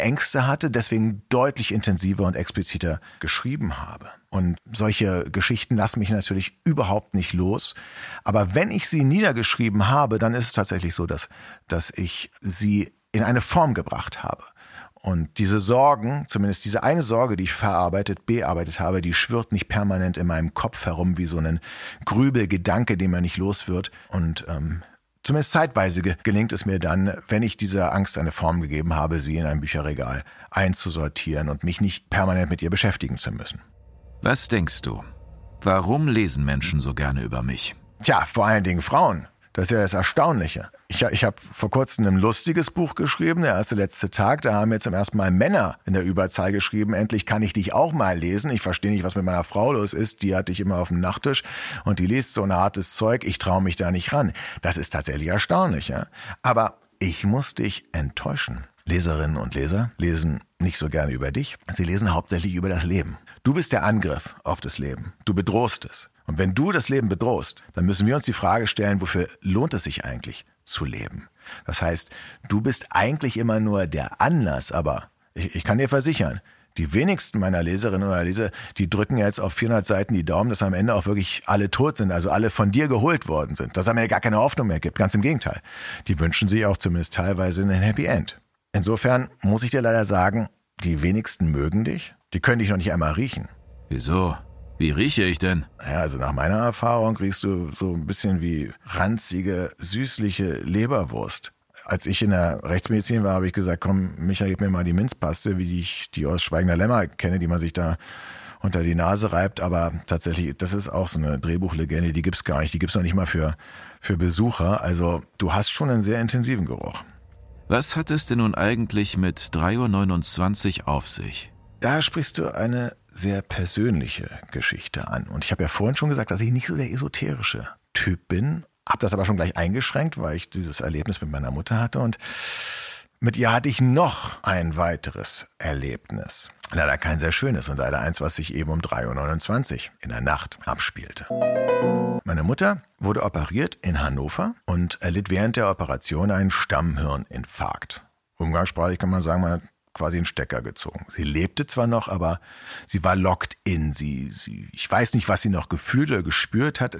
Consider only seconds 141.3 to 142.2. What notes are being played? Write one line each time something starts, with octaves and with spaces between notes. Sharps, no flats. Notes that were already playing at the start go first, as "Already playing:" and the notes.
Already playing: B2 G#3 B3 E5
D#5
C5
B4
B2 F#3 A#3 B4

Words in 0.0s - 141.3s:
Ängste hatte, deswegen deutlich intensiver und expliziter geschrieben habe. Und solche Geschichten lassen mich natürlich überhaupt nicht los. Aber wenn ich sie niedergeschrieben habe, dann ist es tatsächlich so, dass, dass ich sie in eine Form gebracht habe. Und diese Sorgen, zumindest diese eine Sorge, die ich verarbeitet, bearbeitet habe, die schwirrt nicht permanent in meinem Kopf herum wie so ein Grübelgedanke, den man nicht los wird. Und ähm, zumindest zeitweise gelingt es mir dann, wenn ich dieser Angst eine Form gegeben habe, sie in ein Bücherregal einzusortieren und mich nicht permanent mit ihr beschäftigen zu müssen. Was denkst du? Warum lesen Menschen so gerne über mich? Tja, vor allen Dingen Frauen. Das ist ja das Erstaunliche. Ich, ich habe vor kurzem ein lustiges Buch geschrieben, der erste letzte Tag. Da haben jetzt zum ersten Mal Männer in der Überzahl geschrieben, endlich kann ich dich auch mal lesen. Ich verstehe nicht, was mit meiner Frau los ist. Die hatte ich immer auf dem Nachttisch und die liest so ein hartes Zeug. Ich traue mich da nicht ran. Das ist tatsächlich erstaunlich. Ja? Aber ich muss dich enttäuschen. Leserinnen und Leser lesen nicht so gerne über dich. Sie lesen hauptsächlich über das Leben. Du bist der Angriff auf das Leben. Du bedrohst es. Und wenn du das Leben bedrohst, dann müssen wir uns die Frage stellen, wofür lohnt es sich eigentlich zu leben? Das heißt, du bist eigentlich immer nur der Anlass, aber ich, ich kann dir versichern, die wenigsten meiner Leserinnen oder Leser, die drücken jetzt auf 400 Seiten die Daumen, dass am Ende auch wirklich alle tot sind, also alle von dir geholt worden sind, dass am Ende gar keine Hoffnung mehr gibt. Ganz im Gegenteil. Die wünschen sich auch zumindest teilweise ein Happy End. Insofern muss ich dir leider sagen, die wenigsten mögen dich. Die können dich noch nicht einmal riechen. Wieso? Wie rieche ich denn? Ja, also nach meiner Erfahrung riechst du so ein bisschen wie ranzige, süßliche Leberwurst. Als ich in der Rechtsmedizin war, habe ich gesagt, komm, Micha, gib mir mal die Minzpaste, wie ich die aus Schweigender Lämmer kenne, die man sich da unter die Nase reibt. Aber tatsächlich, das ist auch so eine Drehbuchlegende, die gibt's gar nicht. Die gibt's noch nicht mal für, für Besucher. Also du hast schon einen sehr intensiven Geruch. Was hat es denn nun eigentlich mit 3.29 Uhr auf sich? Da sprichst du eine sehr persönliche Geschichte an. Und ich habe ja vorhin schon gesagt, dass ich nicht so der esoterische Typ bin, habe das aber schon gleich eingeschränkt, weil ich dieses Erlebnis mit meiner Mutter hatte und mit ihr hatte ich noch ein weiteres Erlebnis. Leider kein sehr schönes und leider eins, was sich eben um 3.29 Uhr in der Nacht abspielte.